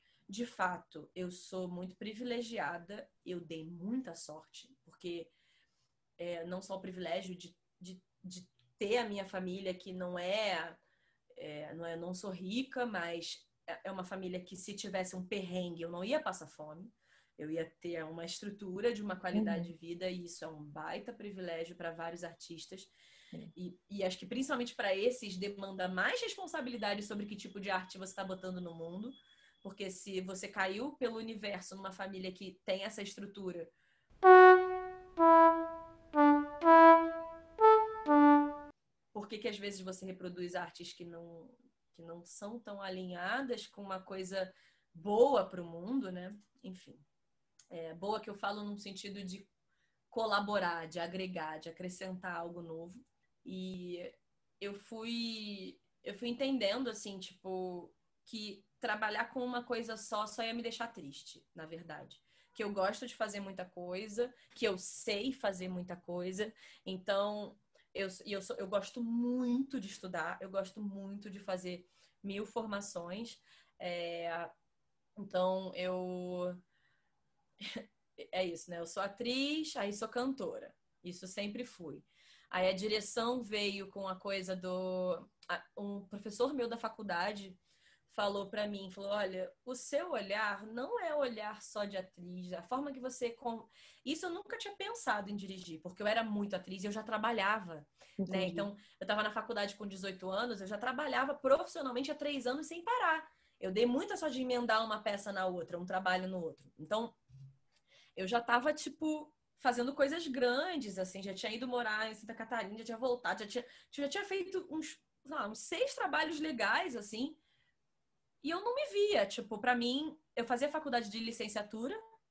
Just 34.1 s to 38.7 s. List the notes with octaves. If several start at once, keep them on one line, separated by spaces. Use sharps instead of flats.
F#4
E4
D4
E4
A4
D4